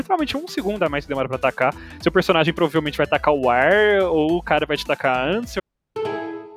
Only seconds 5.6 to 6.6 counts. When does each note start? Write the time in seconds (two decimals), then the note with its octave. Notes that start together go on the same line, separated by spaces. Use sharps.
5.96 A4
6.05 E4 G#4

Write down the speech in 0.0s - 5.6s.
literalmente um segundo a mais que demora para atacar. Seu personagem provavelmente vai atacar o ar, ou o cara vai te atacar antes, você